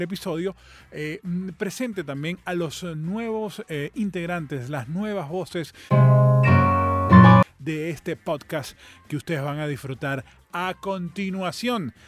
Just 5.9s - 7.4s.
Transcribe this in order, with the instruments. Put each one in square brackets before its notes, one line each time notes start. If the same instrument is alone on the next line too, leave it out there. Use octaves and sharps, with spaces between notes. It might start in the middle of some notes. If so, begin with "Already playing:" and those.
[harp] C3 G#3
F#2 F#3 A#3 A#6 D7 E7
F#2 A#2 F#3 C6 A6
C#5 G#5 B5 D6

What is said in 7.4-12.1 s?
de este podcast que ustedes van a disfrutar a continuación.